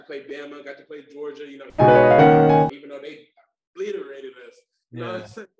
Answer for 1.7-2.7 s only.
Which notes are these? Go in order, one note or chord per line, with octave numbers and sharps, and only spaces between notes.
B2 G#3 D#4 G#5
B4
C#5
D#5
F5
D#3 A#3 C#4 F#5
G#5